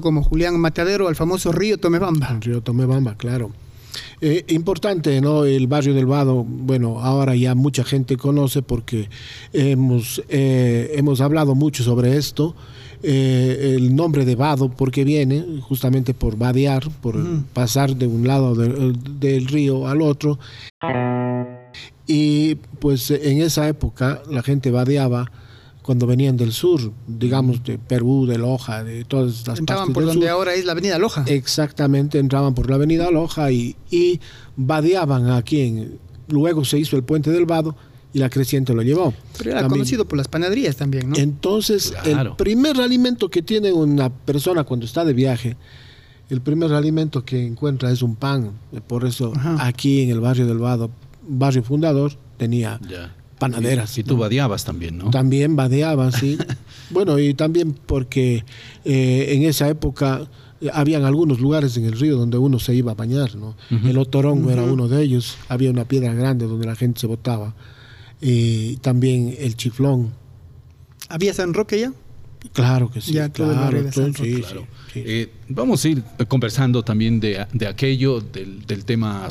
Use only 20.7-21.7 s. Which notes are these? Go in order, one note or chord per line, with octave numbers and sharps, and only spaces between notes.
E3
C3
B2